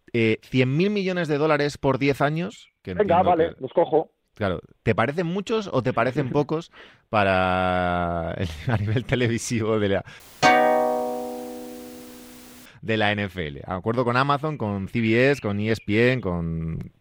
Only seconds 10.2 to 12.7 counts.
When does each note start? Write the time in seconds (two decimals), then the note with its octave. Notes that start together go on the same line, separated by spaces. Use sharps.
10.43 B3 D#4 G4 C#5 A#5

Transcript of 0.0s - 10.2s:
eh, 100.000 millones de dólares por 10 años. Que Venga, vale, que- los cojo. Claro, ¿te parecen muchos o te parecen pocos para el- a nivel televisivo de la,